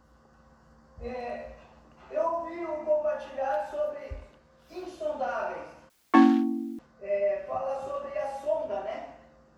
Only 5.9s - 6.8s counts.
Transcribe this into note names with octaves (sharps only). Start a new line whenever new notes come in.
A#3 C#4 E4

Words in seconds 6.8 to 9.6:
É, fala sobre a sonda, né?